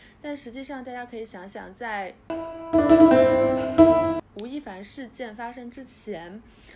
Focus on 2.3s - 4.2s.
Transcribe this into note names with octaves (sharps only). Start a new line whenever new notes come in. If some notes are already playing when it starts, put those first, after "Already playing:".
Already playing: E4
E4
D4
E4
E4
C4
E4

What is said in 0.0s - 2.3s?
但实际上，大家可以想想，在